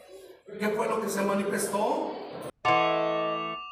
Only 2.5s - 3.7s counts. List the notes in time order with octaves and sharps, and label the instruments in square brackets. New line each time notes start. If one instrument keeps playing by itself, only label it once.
[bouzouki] E3 A3 [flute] D#5 [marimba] F#5 C6 [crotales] D6 F7